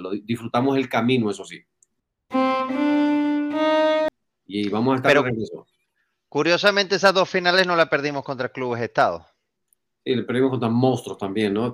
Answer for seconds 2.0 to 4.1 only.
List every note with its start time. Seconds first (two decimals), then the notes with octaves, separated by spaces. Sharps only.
2.32 C4
2.72 D4
3.53 D#4